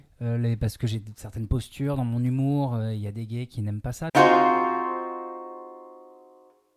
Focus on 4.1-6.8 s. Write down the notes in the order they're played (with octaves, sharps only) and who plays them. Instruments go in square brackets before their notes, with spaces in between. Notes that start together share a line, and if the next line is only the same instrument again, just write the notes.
[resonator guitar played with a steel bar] C4 D#4 F4 F#4 G#4 C5